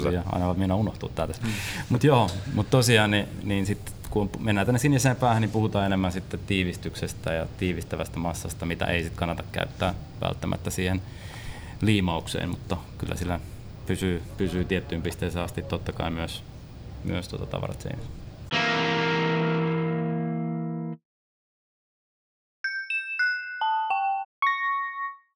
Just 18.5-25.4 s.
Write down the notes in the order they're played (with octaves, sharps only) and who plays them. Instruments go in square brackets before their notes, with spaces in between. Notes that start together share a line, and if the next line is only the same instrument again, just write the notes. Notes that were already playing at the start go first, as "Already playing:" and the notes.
[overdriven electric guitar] E3 A#3
[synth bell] G6
E7
F#6
A5
G5
[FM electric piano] C#6 A#6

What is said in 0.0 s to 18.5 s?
tosiaan. Aina minä unohtuu täältä. Mm. Mutta joo, mutta tosiaan niin, niin sit, kun mennään tänne siniseen päähän, niin puhutaan enemmän sitten tiivistyksestä ja tiivistävästä massasta, mitä ei sitten kannata käyttää välttämättä siihen liimaukseen, mutta kyllä sillä pysyy, pysyy tiettyyn pisteeseen asti totta kai myös, myös tuota tavarat seinässä.